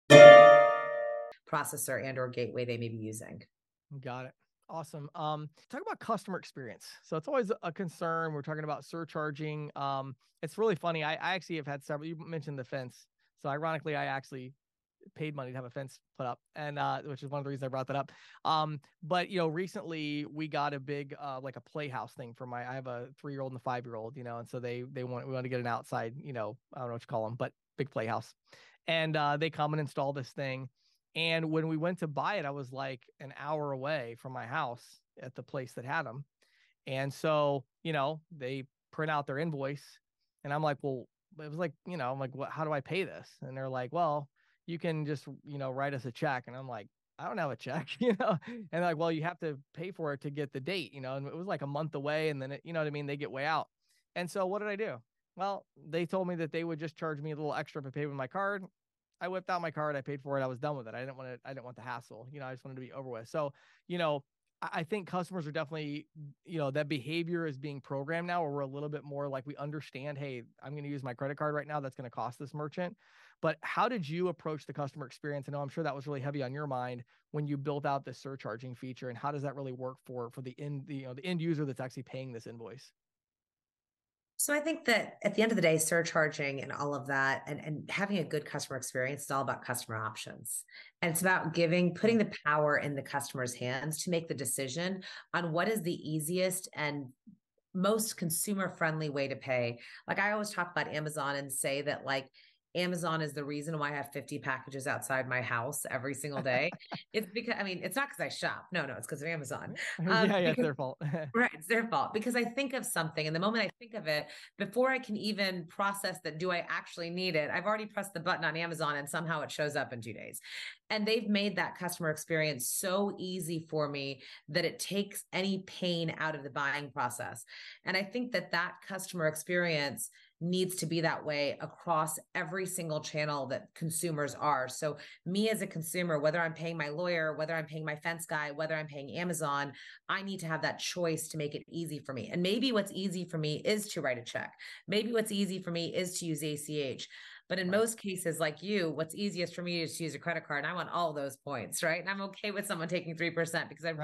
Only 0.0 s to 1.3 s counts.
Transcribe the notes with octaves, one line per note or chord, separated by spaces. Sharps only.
A#4 D5 D#5 F5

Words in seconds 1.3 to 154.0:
processor and or gateway they may be using. Got it. Awesome. Um, talk about customer experience. So it's always a concern. We're talking about surcharging. Um, it's really funny. I, I actually have had several. You mentioned the fence. So ironically, I actually paid money to have a fence put up and uh which is one of the reasons i brought that up. Um but you know recently we got a big uh like a playhouse thing for my i have a three year old and a five year old you know and so they they want we want to get an outside you know i don't know what you call them but big playhouse. And uh they come and install this thing and when we went to buy it i was like an hour away from my house at the place that had them and so you know they print out their invoice and i'm like well it was like you know i'm like what how do i pay this? And they're like well you can just you know write us a check and i'm like i don't have a check you know? And like well you have to pay for it to get the date you know? And it was like a month away and then it, you know what i mean? They get way out. And so what did i do? Well they told me that they would just charge me a little extra if i paid with my card. I whipped out my card i paid for it i was done with it. I didn't want to i didn't want the hassle you know? I just wanted to be over with. So you know I think customers are definitely, you know, that behavior is being programmed now, where we're a little bit more like we understand, hey, I'm going to use my credit card right now. That's going to cost this merchant. But how did you approach the customer experience? I know I'm sure that was really heavy on your mind when you built out this surcharging feature, and how does that really work for for the end, the, you know, the end user that's actually paying this invoice? So I think that at the end of the day, surcharging and all of that and, and having a good customer experience is all about customer options. And it's about giving, putting the power in the customer's hands to make the decision on what is the easiest and most consumer friendly way to pay. Like I always talk about Amazon and say that like Amazon is the reason why I have 50 packages outside my house every single day. it's because, I mean, it's not because I shop. No, no, it's because of Amazon. Um, yeah, yeah, because, it's their fault. right. It's their fault because I think of something and the moment I think of it, before I can even process that, do I actually need it? I've already pressed the button on Amazon and somehow it shows up in two days. And they've made that customer experience so easy for me that it takes any pain out of the buying process. And I think that that customer experience needs to be that way across every single channel that consumers are. So, me as a consumer, whether I'm paying my lawyer, whether I'm paying my fence guy, whether I'm paying Amazon, I need to have that choice to make it easy for me. And maybe what's easy for me is to write a check. Maybe what's easy for me is to use ACH. But in most cases, like you, what's easiest for me is to use a credit card. And I want all those points, right? And I'm okay with someone taking 3% because I right.